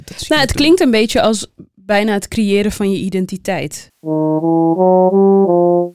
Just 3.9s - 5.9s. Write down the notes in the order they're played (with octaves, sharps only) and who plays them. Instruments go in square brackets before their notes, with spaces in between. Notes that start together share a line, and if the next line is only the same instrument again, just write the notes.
[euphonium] D#3
E3
F#3
G3
F3